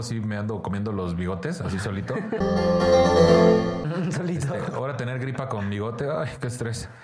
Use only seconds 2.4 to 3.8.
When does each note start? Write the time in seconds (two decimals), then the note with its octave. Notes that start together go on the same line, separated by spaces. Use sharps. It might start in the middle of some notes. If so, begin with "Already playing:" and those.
Already playing: F2 G3 G4
2.56 F3
2.80 F2 F3 F4
2.93 C4
3.04 F2 D4
3.16 E3 E4
3.28 A2 F3 F4